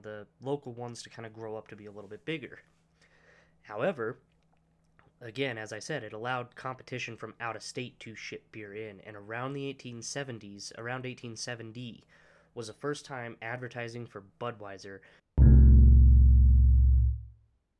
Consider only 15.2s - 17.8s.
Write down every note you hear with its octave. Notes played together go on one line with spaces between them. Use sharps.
C2 A2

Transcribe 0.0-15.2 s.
the local ones to kind of grow up to be a little bit bigger. However, again, as I said, it allowed competition from out of state to ship beer in. And around the 1870s, around 1870, was the first time advertising for Budweiser